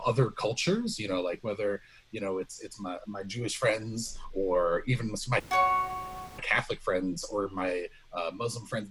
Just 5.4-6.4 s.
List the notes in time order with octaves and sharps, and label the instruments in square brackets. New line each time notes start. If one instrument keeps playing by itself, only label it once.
[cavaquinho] F#4 C#5 C#6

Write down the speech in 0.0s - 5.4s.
other cultures. You know, like whether you know it's it's my my Jewish friends or even my